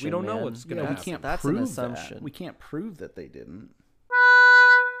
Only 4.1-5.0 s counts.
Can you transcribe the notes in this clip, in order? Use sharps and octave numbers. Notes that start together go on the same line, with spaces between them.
B4